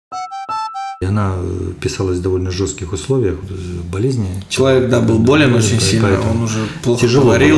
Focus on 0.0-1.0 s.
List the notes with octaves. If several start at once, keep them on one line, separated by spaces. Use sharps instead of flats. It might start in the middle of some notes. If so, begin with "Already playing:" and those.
F#5 E6
G5
A5 E6
G5